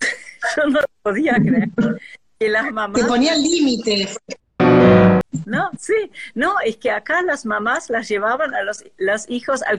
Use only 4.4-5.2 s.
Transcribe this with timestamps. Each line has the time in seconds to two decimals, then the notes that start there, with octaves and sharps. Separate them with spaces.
4.60 B2 F3 D4 F#4
4.79 G#1 F#3 B4 D#5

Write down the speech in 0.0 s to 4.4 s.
Yo no podía creer que las mamás... Que ponían límites.